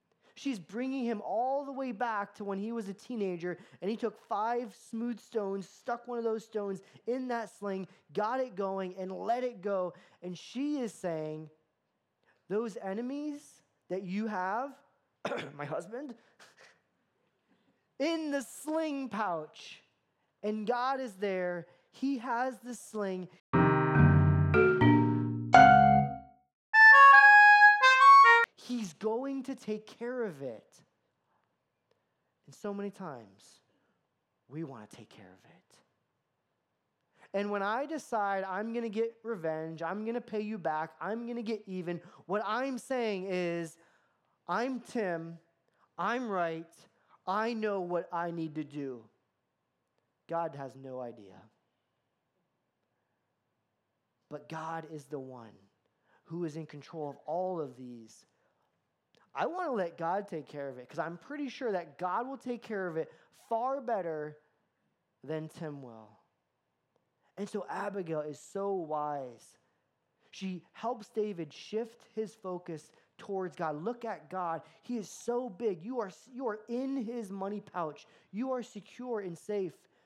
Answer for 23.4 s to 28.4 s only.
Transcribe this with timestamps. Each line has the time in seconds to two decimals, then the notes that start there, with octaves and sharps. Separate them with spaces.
23.53 C3 D#3
23.95 F#2 D3 A#3
24.54 A3 F#4 A4
24.81 A#2 D4 G4
25.54 C#2 C4 F5 F#5 F6 F#6
26.74 A5
26.93 C#5
27.13 G#5
27.83 C5
28.00 C#6
28.25 A#4